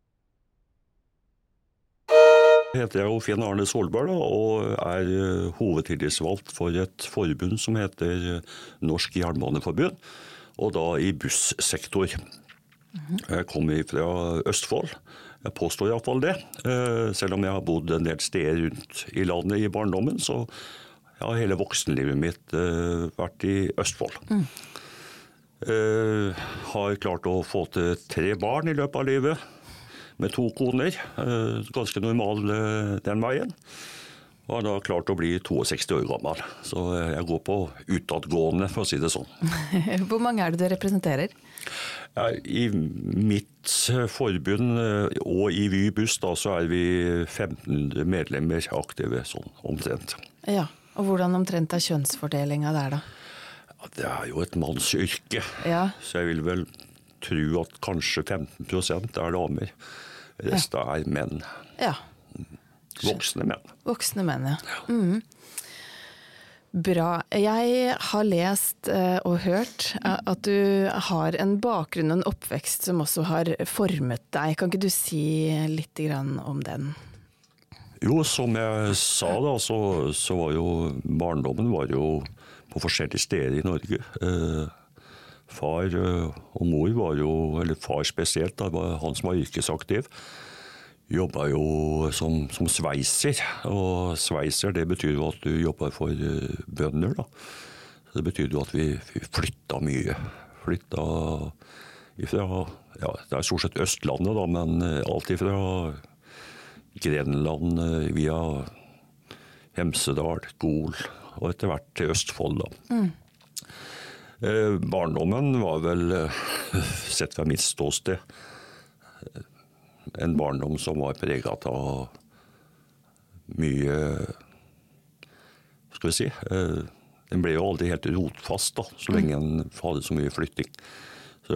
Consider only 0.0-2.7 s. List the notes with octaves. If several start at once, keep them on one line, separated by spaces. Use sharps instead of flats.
A#4 D#5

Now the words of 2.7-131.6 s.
heter jeg jo Finn Arne Solberg da, og er uh, hovedtillitsvalgt for et forbund som heter Norsk Jernbaneforbund, og da i bussektor. Mm. Jeg kommer fra Østfold, jeg påstår iallfall det. Selv om jeg har bodd en del steder rundt i landet i barndommen, så har hele voksenlivet mitt vært i Østfold. Mm. har klart å få til tre barn i løpet av livet med to koner. Eh, ganske normal eh, den veien. Og har da klart å bli 62 år gammel. Så jeg går på utadgående, for å si det sånn. Hvor mange er det du representerer? I mitt forbund eh, og i Vy buss da, så er vi 1500 medlemmer aktive, sånn omtrent. Ja, Og hvordan omtrent er kjønnsfordelinga der, da? Det er jo et mannsyrke, ja. så jeg vil vel tro at kanskje 15% er damer. Resten ja. er menn. Ja. Voksne menn. Voksne menn, ja. Mm. Bra. Jeg har lest eh, og hørt eh, at du har en bakgrunn og en oppvekst som også har formet deg. Kan ikke du si litt om den? Jo, som jeg sa da, så, så var jo barndommen var jo på forskjellige steder i Norge. Far eh, og mor var jo, eller far spesielt, da, var han som var yrkesaktiv. Jobba jo som, som, sveiser, og sveiser det betyr jo at du jobber for eh, bønder. da. Så Det betyr jo at vi, vi flytta mye. Flytta ifra ja, Det er stort sett Østlandet, da, men eh, alt ifra Grenland via Hemsedal, Gol og etter hvert til Østfold. da. Mm. Eh, barndommen var vel, eh, sett fra mitt ståsted, en barndom som var prega av mye Skal vi si eh, Den ble jo aldri helt rotfast, da, så lenge en hadde så mye flytting. Så